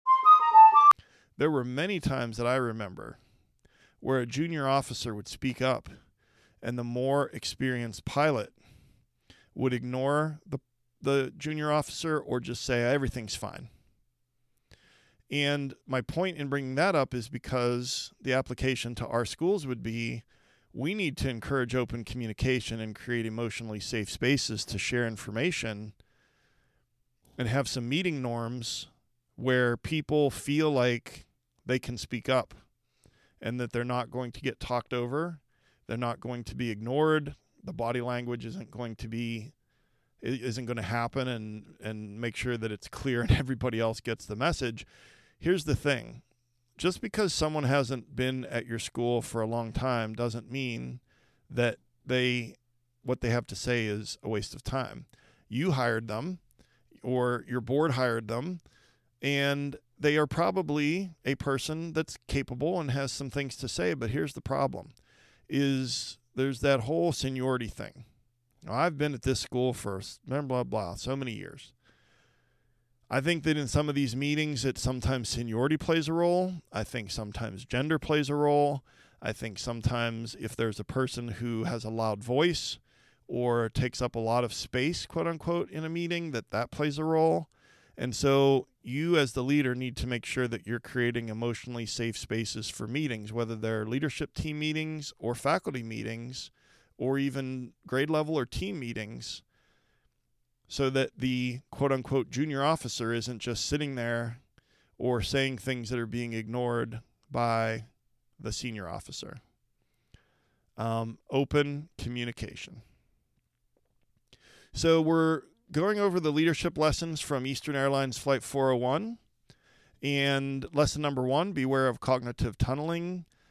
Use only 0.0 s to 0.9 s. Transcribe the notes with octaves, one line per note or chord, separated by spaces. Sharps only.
C6
D#6
A#5
A5
D6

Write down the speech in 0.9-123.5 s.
there were many times that I remember where a junior officer would speak up and the more experienced pilot would ignore the the junior officer or just say everything's fine. And my point in bringing that up is because the application to our schools would be we need to encourage open communication and create emotionally safe spaces to share information and have some meeting norms where people feel like they can speak up and that they're not going to get talked over, they're not going to be ignored, the body language isn't going to be isn't going to happen and and make sure that it's clear and everybody else gets the message. Here's the thing. Just because someone hasn't been at your school for a long time doesn't mean that they what they have to say is a waste of time. You hired them or your board hired them and they are probably a person that's capable and has some things to say, but here's the problem is there's that whole seniority thing now, I've been at this school for blah, blah, blah, so many years. I think that in some of these meetings, that sometimes seniority plays a role. I think sometimes gender plays a role. I think sometimes if there's a person who has a loud voice or takes up a lot of space, quote unquote, in a meeting, that that plays a role. And so you, as the leader, need to make sure that you're creating emotionally safe spaces for meetings, whether they're leadership team meetings or faculty meetings or even grade level or team meetings so that the quote unquote junior officer isn't just sitting there or saying things that are being ignored by the senior officer. Um, open communication. So we're going over the leadership lessons from Eastern Airlines Flight 401. And lesson number one beware of cognitive tunneling.